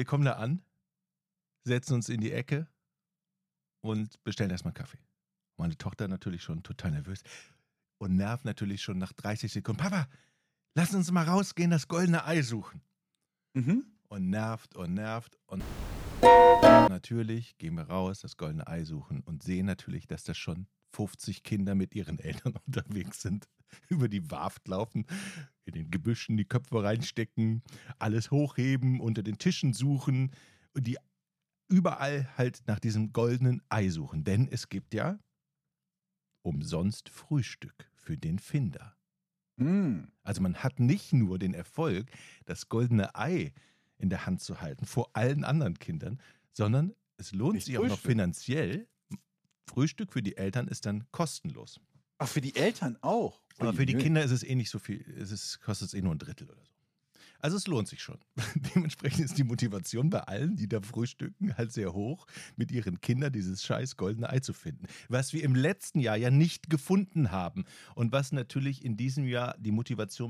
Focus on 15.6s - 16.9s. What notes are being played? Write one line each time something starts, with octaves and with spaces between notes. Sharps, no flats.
F4 B4 A#5
A#2 C#4 D#4 E5